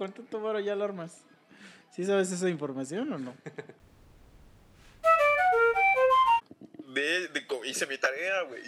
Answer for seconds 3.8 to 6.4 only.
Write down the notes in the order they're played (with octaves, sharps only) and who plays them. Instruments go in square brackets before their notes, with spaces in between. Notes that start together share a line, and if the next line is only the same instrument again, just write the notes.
[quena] E5
D5
F#5
A#4
G5
C5
C6
A#5